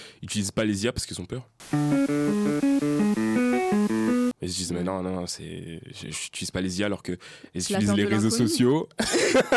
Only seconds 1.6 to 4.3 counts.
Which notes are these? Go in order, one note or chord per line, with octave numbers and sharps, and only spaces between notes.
D3
C#4
D3
G#3
D3
C#4
D3
G#3
A2
B3
F#4
G#3
A2
B3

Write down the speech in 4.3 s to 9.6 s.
Ils se disent, mais non, non, c'est, j'utilise pas les IA alors que utilisent les réseaux sociaux